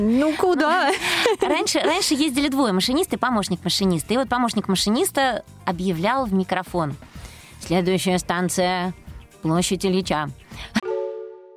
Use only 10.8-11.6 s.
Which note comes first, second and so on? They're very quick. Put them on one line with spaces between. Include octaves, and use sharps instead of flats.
F#4 A4 A5 C#5